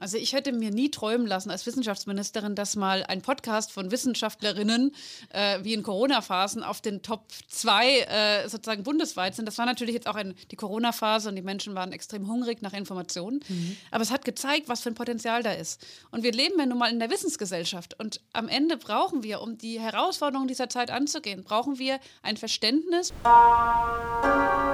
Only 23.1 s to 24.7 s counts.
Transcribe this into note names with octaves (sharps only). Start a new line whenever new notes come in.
A#3
C#4 G4 G5